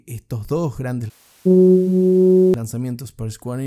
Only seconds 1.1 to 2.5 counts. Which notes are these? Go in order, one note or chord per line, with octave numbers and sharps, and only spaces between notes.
F#3
F#3